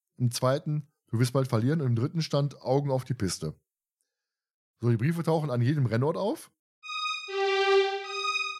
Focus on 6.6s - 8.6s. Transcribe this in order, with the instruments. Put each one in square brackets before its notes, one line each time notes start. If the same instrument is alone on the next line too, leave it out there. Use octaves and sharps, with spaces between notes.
[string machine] D#6
G4
D#6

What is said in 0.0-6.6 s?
Im zweiten, du wirst bald verlieren. Und im dritten stand Augen auf die Piste. So, die Briefe tauchen an jedem Rennort auf.